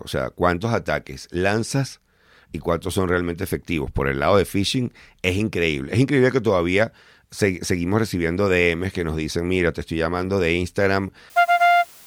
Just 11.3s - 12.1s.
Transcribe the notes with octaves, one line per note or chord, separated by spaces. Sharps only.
F5
F5
F5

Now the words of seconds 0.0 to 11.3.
O sea, cuántos ataques lanzas y cuántos son realmente efectivos. Por el lado de phishing es increíble. Es increíble que todavía seguimos recibiendo DMs que nos dicen, mira, te estoy llamando de Instagram,